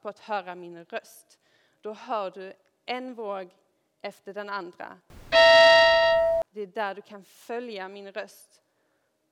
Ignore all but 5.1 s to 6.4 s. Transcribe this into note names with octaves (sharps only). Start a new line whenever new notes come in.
E5 A#5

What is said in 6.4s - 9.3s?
Det är där du kan följa min röst.